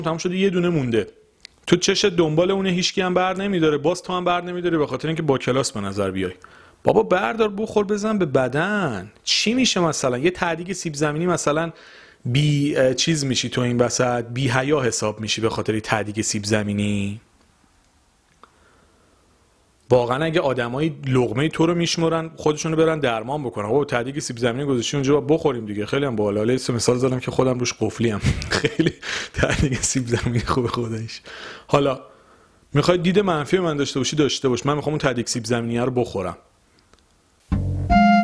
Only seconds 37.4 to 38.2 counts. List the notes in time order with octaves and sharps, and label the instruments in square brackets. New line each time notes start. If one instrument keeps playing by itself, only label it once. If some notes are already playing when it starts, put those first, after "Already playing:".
[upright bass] F#1 D3
[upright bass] F#3 G#3 [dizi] F5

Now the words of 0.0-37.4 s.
تمام شده یه دونه مونده. تو چش دنبال اونه هیچکی هم بر نمیداره باز تو هم بر نمیداری به خاطر اینکه با کلاس به نظر بیای. بابا بردار بخور بزن به بدن. چی میشه مثلا؟ یه تعدیگ سیب زمینی مثلا بی چیز میشی تو این وسط بی حیا حساب میشی به خاطر تعدیگ سیب زمینی؟ واقعا اگه آدمای لغمه تو رو میشمرن خودشونو برن درمان بکنن. او تعدیگ سیب زمینی گذاشتی اونجا بخوریم دیگه. خیلی هم بالا حالا مثال زدم که خودم روش قفلی هم. خیلی تعدیگ سیب زمینی خوب خودش. حالا می‌خوای دید منفی من داشته باشی داشته باش. من می‌خوام اون تعدیگ سیب زمینی رو بخورم.